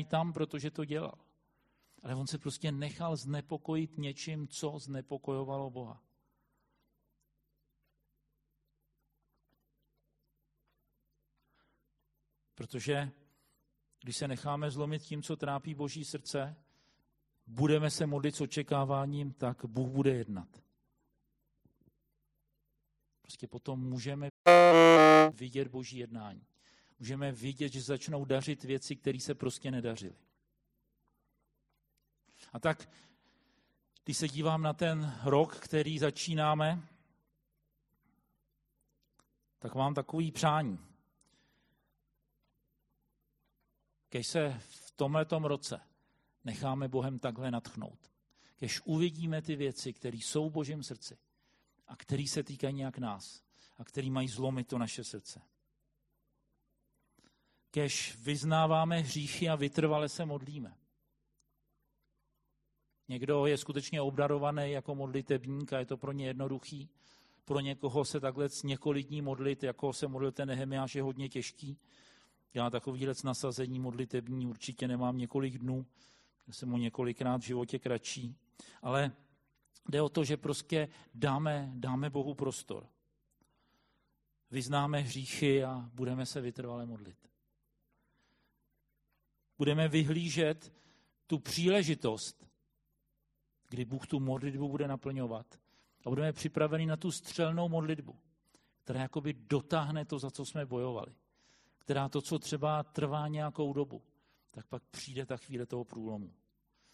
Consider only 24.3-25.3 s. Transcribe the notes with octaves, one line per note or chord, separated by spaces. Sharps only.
F3
E3
D#3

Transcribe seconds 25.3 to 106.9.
vidět Boží jednání. Můžeme vidět, že začnou dařit věci, které se prostě nedařily. A tak, když se dívám na ten rok, který začínáme, tak mám takový přání. Když se tomhletom roce necháme Bohem takhle natchnout, když uvidíme ty věci, které jsou v Božím srdci a které se týkají nějak nás a které mají zlomit to naše srdce. Kež vyznáváme hříchy a vytrvale se modlíme. Někdo je skutečně obdarovaný jako modlitebník a je to pro ně jednoduchý. Pro někoho se takhle několik dní modlit, jako se modlil ten Nehemiáš, je hodně těžký. Já takovýhle nasazení modlitební určitě nemám několik dnů, jsem mu několikrát v životě kratší. Ale jde o to, že prostě dáme, dáme Bohu prostor. Vyznáme hříchy a budeme se vytrvale modlit. Budeme vyhlížet tu příležitost, kdy Bůh tu modlitbu bude naplňovat. A budeme připraveni na tu střelnou modlitbu, která jakoby dotáhne to, za co jsme bojovali. Která to, co třeba trvá nějakou dobu, tak pak přijde ta chvíle toho průlomu.